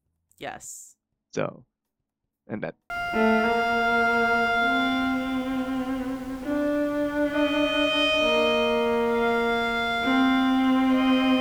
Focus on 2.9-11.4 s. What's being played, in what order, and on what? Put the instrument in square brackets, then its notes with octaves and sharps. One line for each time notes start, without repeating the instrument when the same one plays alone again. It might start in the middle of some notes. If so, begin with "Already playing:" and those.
Already playing: [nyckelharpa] F5
[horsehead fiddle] A3
A#3
C4
D4
[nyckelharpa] D#5
[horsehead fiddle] A#3
[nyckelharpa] F5
[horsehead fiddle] C4
[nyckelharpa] D#5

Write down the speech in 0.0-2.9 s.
Yes. So, and that